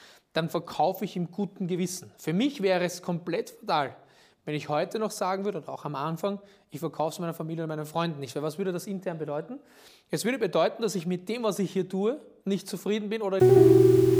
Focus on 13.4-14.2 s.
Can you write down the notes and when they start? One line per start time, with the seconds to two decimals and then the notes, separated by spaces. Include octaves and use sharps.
13.41 B2 F#4
13.49 G4
13.56 E4 F#4